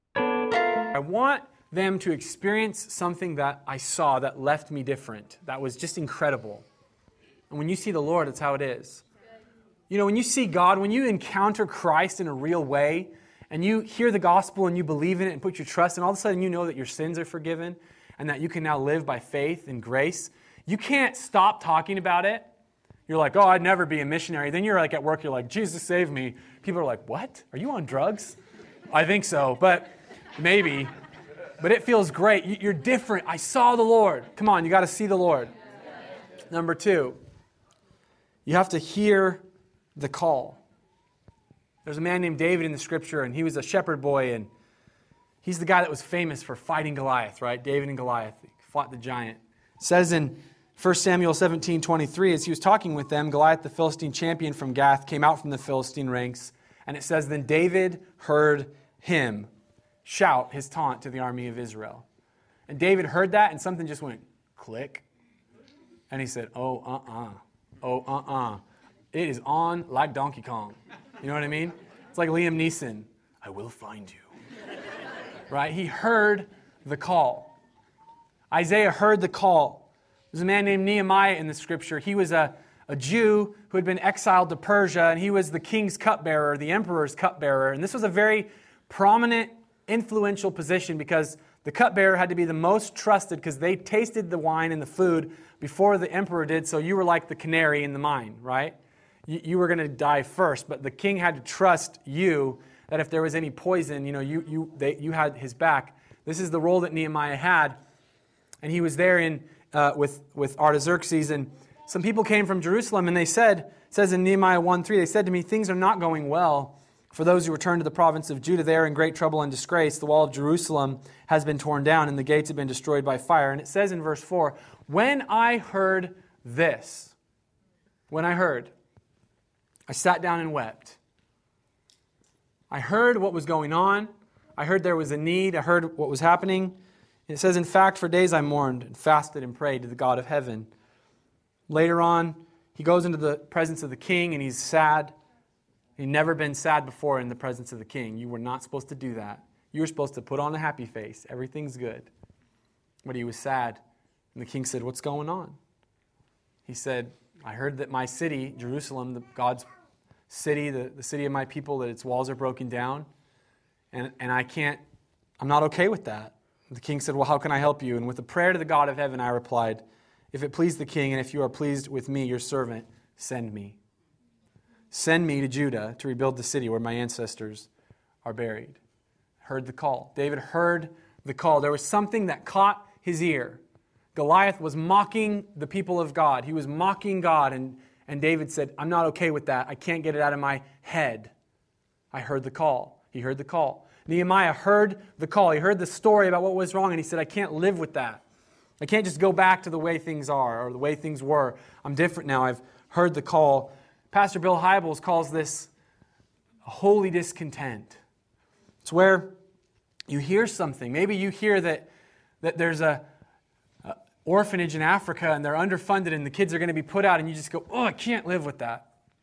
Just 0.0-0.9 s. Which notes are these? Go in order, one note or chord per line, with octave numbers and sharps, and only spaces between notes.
B3 D4 A4 B4 C#5 B5
F4 F#4 A#4 E5 F5 A#5
A3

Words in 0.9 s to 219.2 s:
I want them to experience something that I saw that left me different, that was just incredible. And when you see the Lord, it's how it is. You know, when you see God, when you encounter Christ in a real way, and you hear the gospel and you believe in it and put your trust, and all of a sudden you know that your sins are forgiven and that you can now live by faith and grace, you can't stop talking about it. You're like, oh, I'd never be a missionary. Then you're like at work, you're like, Jesus, save me. People are like, what? Are you on drugs? I think so, but maybe. But it feels great. You're different. I saw the Lord. Come on, you got to see the Lord. Number two, you have to hear the call. There's a man named David in the scripture, and he was a shepherd boy, and he's the guy that was famous for fighting Goliath, right? David and Goliath fought the giant. It says in 1 Samuel 17 23, as he was talking with them, Goliath, the Philistine champion from Gath, came out from the Philistine ranks and it says, Then David heard him shout his taunt to the army of Israel. And David heard that, and something just went click. And he said, Oh, uh uh-uh. uh. Oh, uh uh-uh. uh. It is on like Donkey Kong. You know what I mean? It's like Liam Neeson. I will find you. right? He heard the call. Isaiah heard the call. There's a man named Nehemiah in the scripture. He was a a Jew who had been exiled to Persia, and he was the king's cupbearer, the emperor's cupbearer. And this was a very prominent, influential position because the cupbearer had to be the most trusted because they tasted the wine and the food before the emperor did, so you were like the canary in the mine, right? you, you were going to die first, but the king had to trust you that if there was any poison, you know, you, you, they, you had his back. This is the role that Nehemiah had. And he was there in, uh, with, with Artaxerxes. And some people came from Jerusalem and they said, says in Nehemiah 1 3, they said to me, Things are not going well. For those who return to the province of Judah, they are in great trouble and disgrace. The wall of Jerusalem has been torn down, and the gates have been destroyed by fire. And it says in verse 4 When I heard this, when I heard, I sat down and wept. I heard what was going on. I heard there was a need. I heard what was happening. It says, In fact, for days I mourned and fasted and prayed to the God of heaven. Later on, he goes into the presence of the king and he's sad. He'd never been sad before in the presence of the king. You were not supposed to do that. You were supposed to put on a happy face. Everything's good. But he was sad. And the king said, What's going on? He said, I heard that my city, Jerusalem, the, God's city, the, the city of my people, that its walls are broken down. And, and I can't, I'm not okay with that. The king said, Well, how can I help you? And with a prayer to the God of heaven, I replied, If it please the king, and if you are pleased with me, your servant, send me. Send me to Judah to rebuild the city where my ancestors are buried. Heard the call. David heard the call. There was something that caught his ear. Goliath was mocking the people of God. He was mocking God, and, and David said, I'm not okay with that. I can't get it out of my head. I heard the call. He heard the call. Nehemiah heard the call. He heard the story about what was wrong, and he said, I can't live with that. I can't just go back to the way things are or the way things were. I'm different now. I've heard the call. Pastor Bill Hybels calls this holy discontent. It's where you hear something. Maybe you hear that, that there's a, a orphanage in Africa and they're underfunded and the kids are going to be put out, and you just go, oh, I can't live with that.